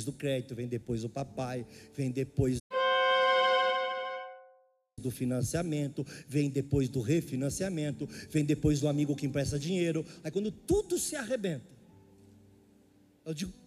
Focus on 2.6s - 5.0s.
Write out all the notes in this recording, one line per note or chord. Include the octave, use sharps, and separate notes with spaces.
C5 F#5